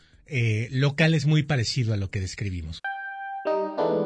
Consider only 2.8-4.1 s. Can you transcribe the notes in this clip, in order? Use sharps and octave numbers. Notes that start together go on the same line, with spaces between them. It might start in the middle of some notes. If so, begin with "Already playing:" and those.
G5
G3 D#4
E3 G#3 A3 B3 D4 D#4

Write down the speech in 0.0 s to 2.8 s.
eh, local es muy parecido a lo que describimos.